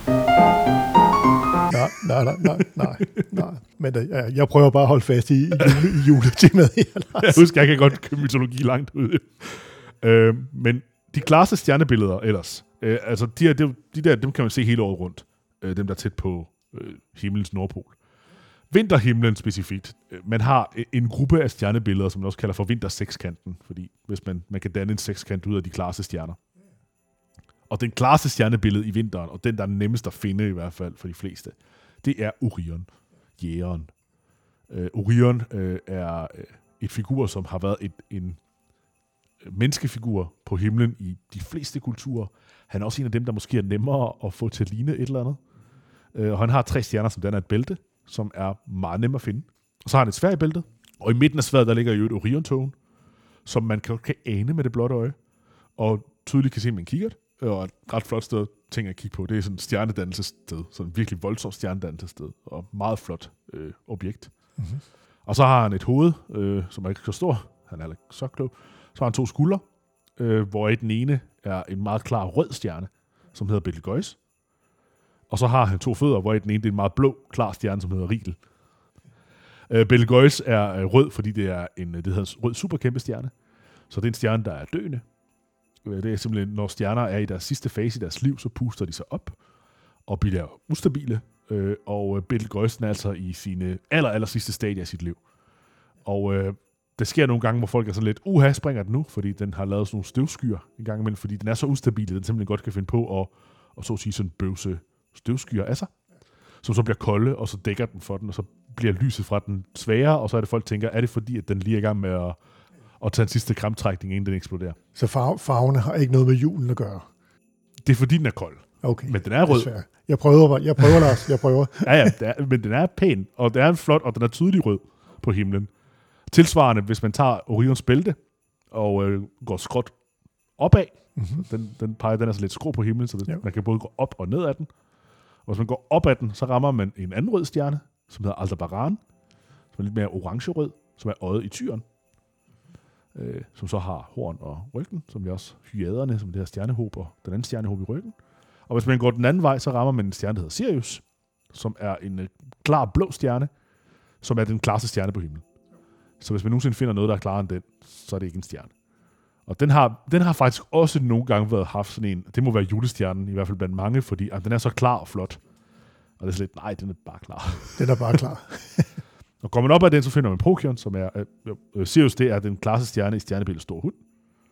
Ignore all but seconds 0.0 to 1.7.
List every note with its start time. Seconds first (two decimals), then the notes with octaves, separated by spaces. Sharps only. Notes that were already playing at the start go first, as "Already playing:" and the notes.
0.07 C3 D#5
0.28 F5
0.37 F3 G#3
0.46 F5
0.66 C3 G5
0.94 F3 G#3 A#5
1.13 C#6
1.24 C3 C6
1.43 D#6
1.53 F3